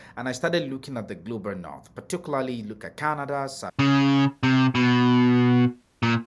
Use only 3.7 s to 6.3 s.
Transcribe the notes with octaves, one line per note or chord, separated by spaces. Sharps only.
C#3
C3
B2
A#2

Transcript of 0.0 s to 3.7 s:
and I started looking at the global north, particularly look at Canada,